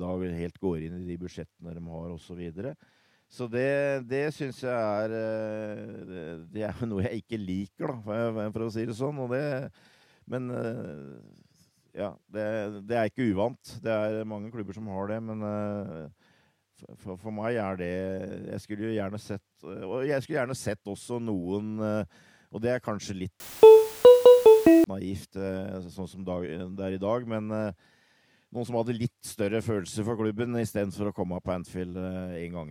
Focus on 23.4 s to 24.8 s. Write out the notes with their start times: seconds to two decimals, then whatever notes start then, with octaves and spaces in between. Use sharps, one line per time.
23.63 A4
24.05 B4
24.26 B4
24.46 A4
24.66 E4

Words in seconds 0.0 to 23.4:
da helt går inn i de budsjettene de har osv. Så, videre. så det, det syns jeg er det, er noe jeg ikke liker, da, for, for å si det sånn. Det, men ja, det, det, er ikke uvant. Det er mange klubber som har det, men uh, for, for, meg er det Jeg skulle jo gjerne sett Og jeg skulle gjerne sett også noen uh, Og det er kanskje litt